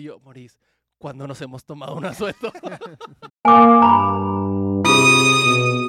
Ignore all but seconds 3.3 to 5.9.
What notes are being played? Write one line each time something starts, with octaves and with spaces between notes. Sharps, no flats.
A#3 G#5 D6
G2 A#5 B5
C3 F4 G#4 D#6
B2